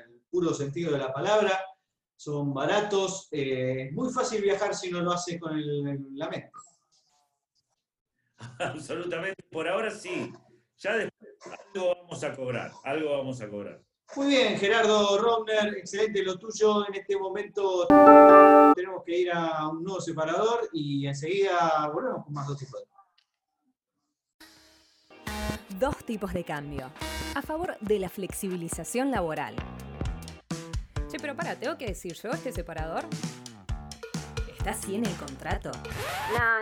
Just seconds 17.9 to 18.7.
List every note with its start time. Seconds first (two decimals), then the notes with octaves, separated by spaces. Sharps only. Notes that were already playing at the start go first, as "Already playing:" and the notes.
Already playing: D4 G4
18.06 A4
18.29 G4